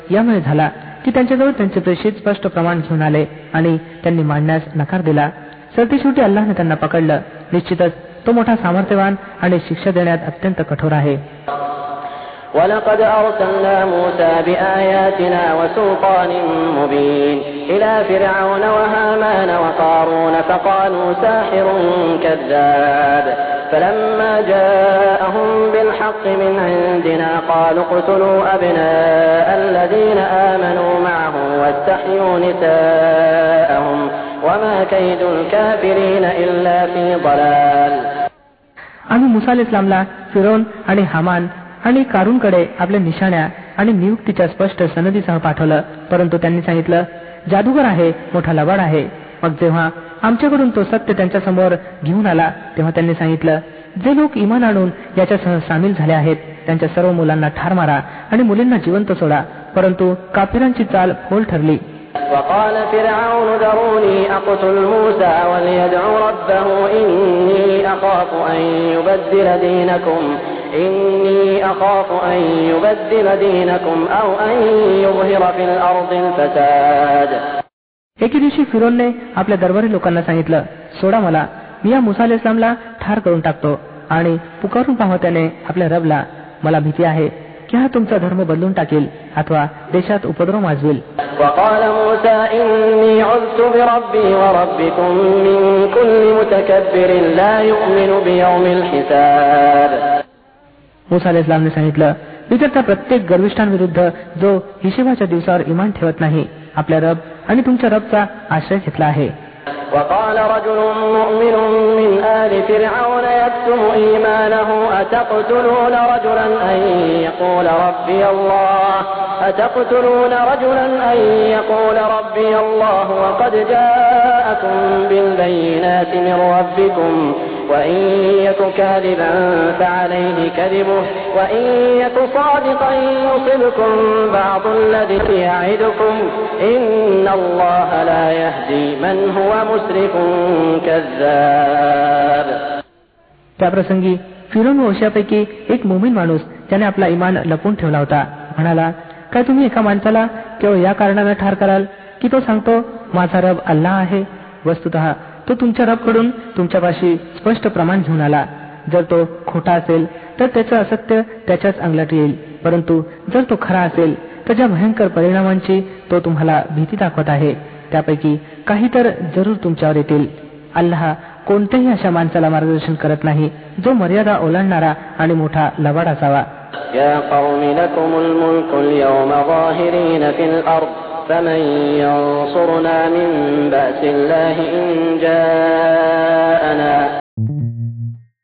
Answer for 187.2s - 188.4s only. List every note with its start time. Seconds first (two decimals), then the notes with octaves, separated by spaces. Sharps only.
187.37 A2
187.49 D3
187.61 A#2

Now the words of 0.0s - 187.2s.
यामुळे झाला की त्यांच्याजवळ त्यांचे प्रेषित स्पष्ट प्रमाण घेऊन आले आणि त्यांनी मांडण्यास नकार दिला. सरतेशेवटी अल्लाने त्यांना पकडलं. निश्चितच तो मोठा सामर्थ्यवान आणि शिक्षा देण्यात अत्यंत कठोर आहे. ولقد أرسلنا موسى بآياتنا وسلطان مبين إلى فرعون وهامان وقارون فقالوا ساحر كذاب فلما جاءهم بالحق من عندنا قالوا اقتلوا أبناء الذين آمنوا معه واستحيوا نساءهم وما كيد الكافرين إلا في ضلال आम्ही मुसा इस्लामला फिरोन आणि हामान आणि कारूनकडे आपल्या निशाण्या आणि नियुक्तीच्या स्पष्ट सनदीसह पाठवलं परंतु त्यांनी सांगितलं जादूगर आहे मोठा लबाड आहे मग जेव्हा आमच्याकडून तो सत्य त्यांच्या समोर घेऊन आला तेव्हा त्यांनी सांगितलं जे लोक इमान आणून याच्यासह सामील झाले आहेत त्यांच्या सर्व मुलांना ठार मारा आणि मुलींना जिवंत सोडा परंतु काफिरांची चाल फोल ठरली وقال فرعون ذروني أقتل موسى وليدع ربه إني أخاف أن يبدل دينكم إني أخاف أن يبدل دينكم أو أن يظهر في الأرض الفساد एके दिवशी फिरोनने आपल्या दरबारी लोकांना सांगितलं सोडा मला मी या मुसा इस्लामला ठार करून टाकतो आणि पुकारून पाहत त्याने आपल्या रबला मला भीती आहे की हा तुमचा धर्म बदलून टाकेल अथवा देशात उपद्रव माजवेल मुसा इस्लामने सांगितलं मी तर त्या प्रत्येक गर्विष्ठांविरुद्ध जो हिशेबाच्या दिवसावर इमान ठेवत नाही आपल्या रब आणि तुमच्या रबचा आश्रय घेतला आहे وقال رجل مؤمن من آل فرعون يكتم إيمانه أتقتلون رجلا أن يقول ربي الله أتقتلون رجلا أن يقول ربي الله وقد جاءكم بالبينات من ربكم وإن يك كاذبا فعليه كذبه وإن يك صادقا يصبكم بعض الذي يعدكم إن الله لا يهدي من هو مسرف كذاب त्याप्रसंगी फिरून वंशापैकी एक मोमीन माणूस त्याने आपला इमान लपून ठेवला होता म्हणाला काय तुम्ही एका माणसाला केवळ या कारणानं ठार कराल की तो सांगतो माझा रब अल्लाह आहे वस्तुत तो तुमच्या रबकडून तुमच्यापाशी स्पष्ट प्रमाण घेऊन आला. जर तो खोटा असेल तर त्याचं असत्य त्याच्याच अंगलट येईल. परंतु जर तो खरा असेल तर ज्या भयंकर परिणामांची तो तुम्हाला भीती दाखवत आहे त्यापैकी काही तर जरूर तुमच्यावर येतील. अल्लाह कोणत्याही अशा माणसाला मार्गदर्शन करत नाही जो मर्यादा ओलांडणारा आणि मोठा लबाड असावा. يا قوم لكم الملك اليوم ظاهرين في الأرض فمن ينصرنا من بأس الله إن جاءنا